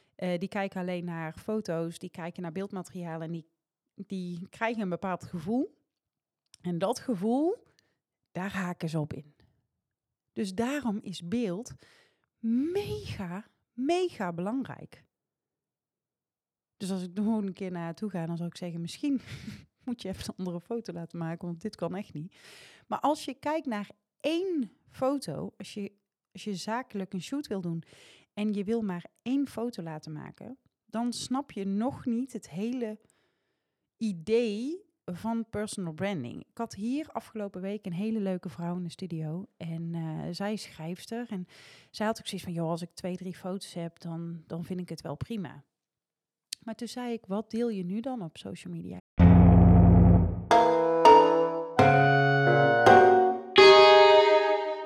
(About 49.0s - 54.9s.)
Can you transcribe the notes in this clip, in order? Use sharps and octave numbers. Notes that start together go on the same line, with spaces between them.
A1 F2
E3 A#3
D4 A4 A#5
C#3 C5 F#5
A#2
A#3 C#4 F#4 G4 C5
D#4 G4 G#4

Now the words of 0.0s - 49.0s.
Uh, die kijken alleen naar foto's, die kijken naar beeldmateriaal en die, die krijgen een bepaald gevoel. En dat gevoel, daar haken ze op in. Dus daarom is beeld mega, mega belangrijk. Dus als ik er gewoon een keer naartoe ga, dan zou ik zeggen, misschien moet je even een andere foto laten maken, want dit kan echt niet. Maar als je kijkt naar één foto, als je, als je zakelijk een shoot wil doen en je wil maar één foto laten maken, dan snap je nog niet het hele idee van personal branding. Ik had hier afgelopen week een hele leuke vrouw in de studio. En uh, zij is schrijfster. En zij had ook zoiets van, joh, als ik twee, drie foto's heb, dan, dan vind ik het wel prima. Maar toen zei ik, wat deel je nu dan op social media?